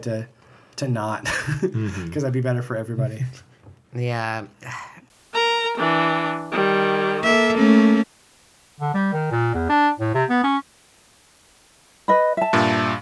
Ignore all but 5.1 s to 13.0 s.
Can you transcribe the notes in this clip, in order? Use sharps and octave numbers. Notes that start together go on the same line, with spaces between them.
A#4 A#5
E3 D4
D#3 G3
A#3 A4 E5
A3 C#4
D3
G3
D#3
A#2
E2
D4
A2
C3
B3
C#4
B4 D#5 B5
E5 A5
G2 A#2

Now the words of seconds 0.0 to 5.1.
to to not because Mm-hmm. that'd be better for everybody. yeah.